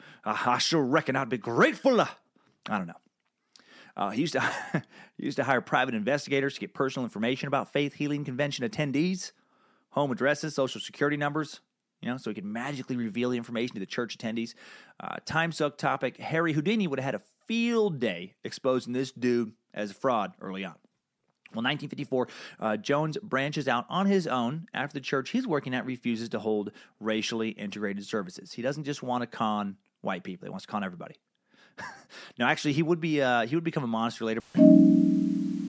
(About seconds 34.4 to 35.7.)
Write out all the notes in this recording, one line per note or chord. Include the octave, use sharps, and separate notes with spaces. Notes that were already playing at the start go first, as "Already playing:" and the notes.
F3 G3 A#3 C#4 D#4 D#5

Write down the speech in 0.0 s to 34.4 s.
I sure reckon I'd be grateful. Uh, I don't know. Uh, he used to he used to hire private investigators to get personal information about faith healing convention attendees, home addresses, social security numbers. You know, so he could magically reveal the information to the church attendees. Uh, time suck topic: Harry Houdini would have had a field day exposing this dude as a fraud early on. Well, 1954, uh, Jones branches out on his own after the church he's working at refuses to hold racially integrated services. He doesn't just want to con white people, he wants to con everybody. no, actually, he would be uh, he would become a monster later.